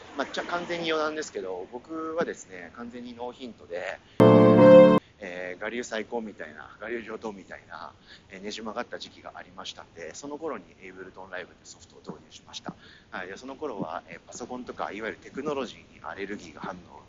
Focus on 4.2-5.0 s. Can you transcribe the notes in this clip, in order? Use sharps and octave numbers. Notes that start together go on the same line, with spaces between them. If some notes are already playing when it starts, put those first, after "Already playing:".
Already playing: A#2 F#3 A3 D4 C5
D3 F#3 A3 C5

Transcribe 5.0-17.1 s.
えー、我流最高みたいな、我流上等みたいな、えー、ねじ曲がった時期がありましたんで、その頃にエイブルトンライブってソフトを導入しました。はい、でその頃は、えー、パソコンとか、いわゆるテクノロジーにアレルギーが反応、